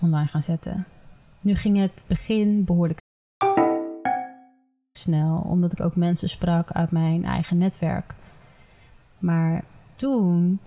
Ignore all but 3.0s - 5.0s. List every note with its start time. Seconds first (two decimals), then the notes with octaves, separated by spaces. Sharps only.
3.41 G4 G5 D6
3.57 C4 D4 E4 A4 D#5 F#5
4.05 C4 F#5 G#6